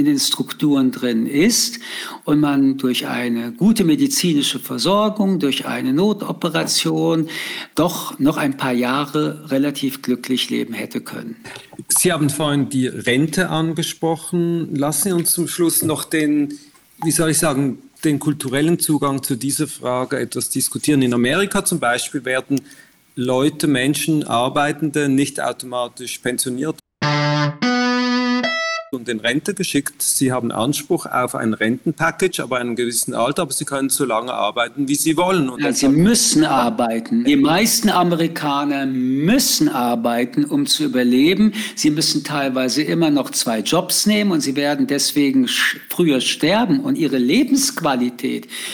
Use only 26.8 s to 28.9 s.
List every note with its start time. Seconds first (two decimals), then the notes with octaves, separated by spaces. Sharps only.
27.03 D3
27.63 B3
28.44 E5